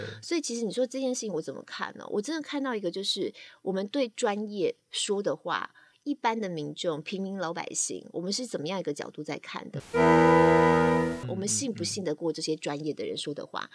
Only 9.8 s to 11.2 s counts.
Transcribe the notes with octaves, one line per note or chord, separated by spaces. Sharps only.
E2 B3 E4 A#4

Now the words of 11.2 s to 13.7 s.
嗯、我们信不信得过这些专业的人说的话？